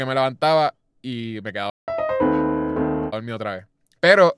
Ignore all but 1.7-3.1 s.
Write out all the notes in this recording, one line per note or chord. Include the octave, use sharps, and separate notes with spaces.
E5
D#5
C5
D#2 D#3 A3 C4 B4
D#2 D#3 A3 C4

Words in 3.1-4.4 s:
dormido otra vez. Pero